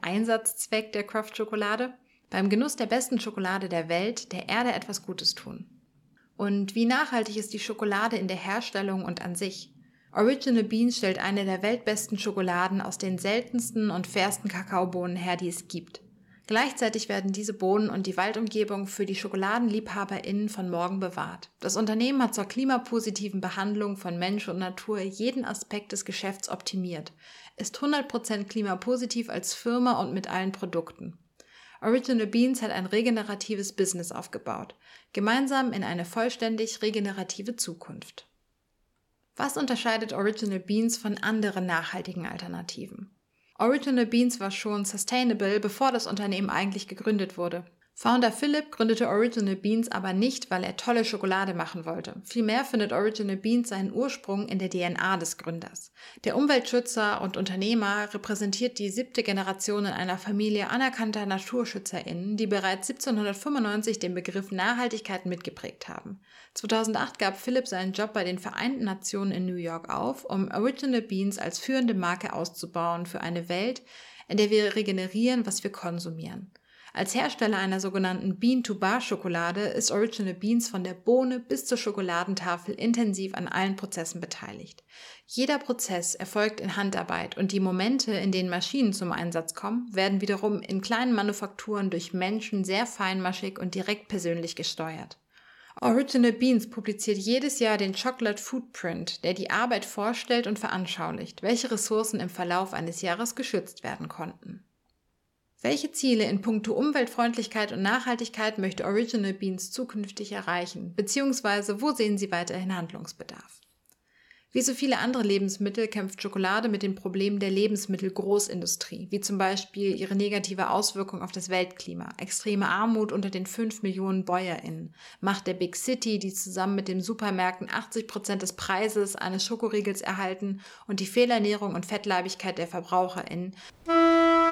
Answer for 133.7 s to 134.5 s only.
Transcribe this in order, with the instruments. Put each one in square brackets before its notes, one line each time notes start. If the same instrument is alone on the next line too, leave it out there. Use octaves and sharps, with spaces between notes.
[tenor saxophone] E4